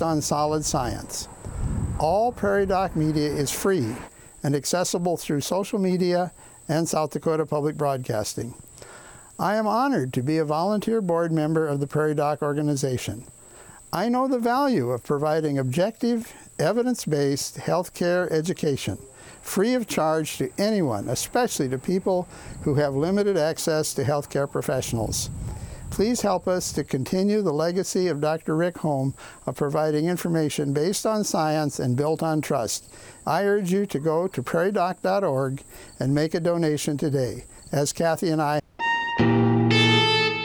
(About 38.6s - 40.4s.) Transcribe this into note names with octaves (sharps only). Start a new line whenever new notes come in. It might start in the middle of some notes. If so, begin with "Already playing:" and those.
A#5
A#2 E3 G4
G#4 A4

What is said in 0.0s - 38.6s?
on solid science. All Prairie Doc media is free and accessible through social media and South Dakota Public Broadcasting. I am honored to be a volunteer board member of the Prairie Doc organization. I know the value of providing objective, evidence based health care education free of charge to anyone, especially to people who have limited access to healthcare professionals. Please help us to continue the legacy of Dr. Rick Holm of providing information based on science and built on trust. I urge you to go to prairiedoc.org and make a donation today, as Kathy and I